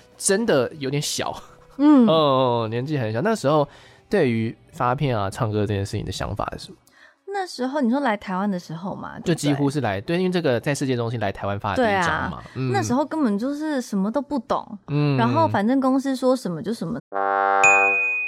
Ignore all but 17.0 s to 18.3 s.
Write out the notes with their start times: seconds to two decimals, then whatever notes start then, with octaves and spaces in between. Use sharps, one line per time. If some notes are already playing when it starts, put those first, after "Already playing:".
17.14 G2
17.64 D#7